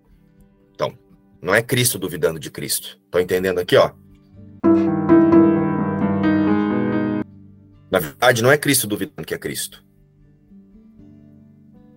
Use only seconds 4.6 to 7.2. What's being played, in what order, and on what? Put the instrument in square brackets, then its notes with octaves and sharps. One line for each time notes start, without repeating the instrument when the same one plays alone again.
[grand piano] G2 [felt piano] E4
[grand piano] D#3
[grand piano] D#4 [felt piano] E4
[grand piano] G2 [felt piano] E4
[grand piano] D#3
G2
G2
D#4
G#3
B2
D#4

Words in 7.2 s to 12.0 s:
Na verdade, não é Cristo duvidando que é Cristo.